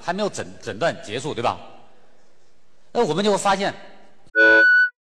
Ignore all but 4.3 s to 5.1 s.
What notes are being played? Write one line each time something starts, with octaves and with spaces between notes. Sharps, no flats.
E4 A4 C#5 F#6